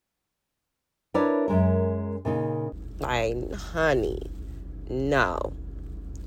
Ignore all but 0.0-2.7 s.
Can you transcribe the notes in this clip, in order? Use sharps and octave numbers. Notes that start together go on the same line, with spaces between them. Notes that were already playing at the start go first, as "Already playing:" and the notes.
D4 E4 A#4 B4 C#5 D5
F#2 G#3 A#4
A#2 C#3 D#4